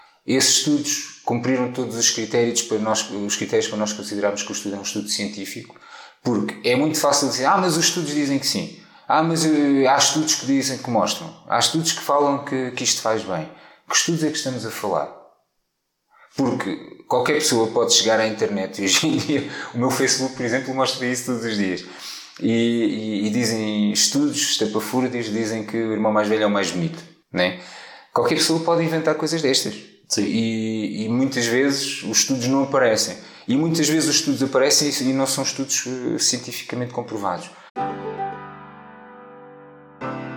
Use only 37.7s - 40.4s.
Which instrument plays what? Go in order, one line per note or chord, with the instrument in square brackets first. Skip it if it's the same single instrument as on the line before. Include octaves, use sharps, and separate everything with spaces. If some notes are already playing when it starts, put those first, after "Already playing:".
[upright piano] D2 D3 G3 B3 [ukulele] G4
[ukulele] B4
A4
G4
B4
[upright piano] C2 C3 E3 A3 D4 [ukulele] C5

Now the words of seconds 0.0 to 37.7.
Esses estudos cumpriram todos os critérios para nós, os critérios para nós considerarmos que o estudo é um estudo científico, porque é muito fácil dizer, ah, mas os estudos dizem que sim. Ah, mas uh, há estudos que dizem que mostram. Há estudos que falam que, que isto faz bem. Que estudos é que estamos a falar? Porque qualquer pessoa pode chegar à internet e hoje em dia o meu Facebook, por exemplo, mostra isso todos os dias. E, e, e dizem estudos estapafúrdios, dizem que o irmão mais velho é o mais bonito. Né? Qualquer pessoa pode inventar coisas destas. E, e muitas vezes os estudos não aparecem. E muitas vezes os estudos aparecem e não são estudos eh, cientificamente comprovados.